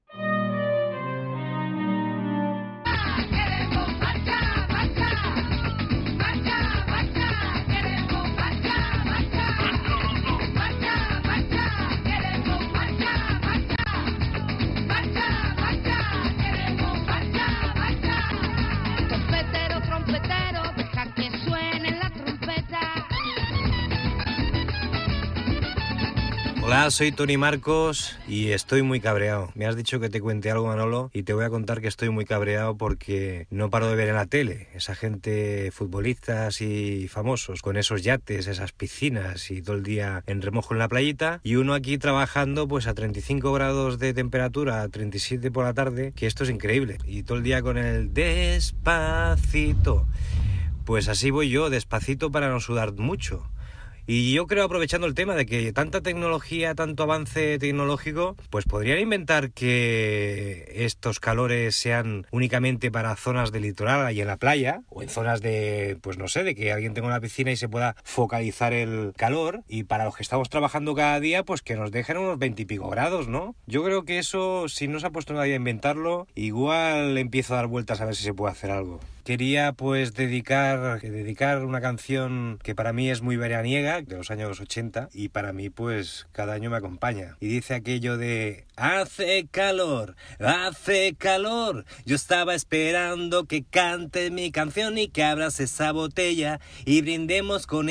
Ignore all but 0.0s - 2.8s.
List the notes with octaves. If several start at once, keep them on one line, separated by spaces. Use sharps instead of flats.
A#2 G3 D#5
D5
C3 F#3 C5
D#4
A#2 G3 D#4
D4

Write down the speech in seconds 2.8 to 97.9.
Soy Tony Marcos y estoy muy cabreado. Me has dicho que te cuente algo, Manolo, y te voy a contar que estoy muy cabreado porque no paro de ver en la tele esa gente, futbolistas y famosos, con esos yates, esas piscinas y todo el día en remojo en la playita, y uno aquí trabajando pues a 35 grados de temperatura, a 37 por la tarde, que esto es increíble. Y todo el día con el despacito. Pues así voy yo, despacito para no sudar mucho. Y yo creo, aprovechando el tema de que tanta tecnología, tanto avance tecnológico, pues podrían inventar que estos calores sean únicamente para zonas del litoral y en la playa, o en zonas de, pues no sé, de que alguien tenga una piscina y se pueda focalizar el calor, y para los que estamos trabajando cada día, pues que nos dejen unos 20 y pico grados, ¿no? Yo creo que eso, si no se ha puesto nadie a inventarlo, igual empiezo a dar vueltas a ver si se puede hacer algo. Quería pues dedicar, dedicar una canción que para mí es muy veraniega, de los años 80, y para mí pues cada año me acompaña. Y dice aquello de Hace calor, hace calor. Yo estaba esperando que cantes mi canción y que abras esa botella y brindemos con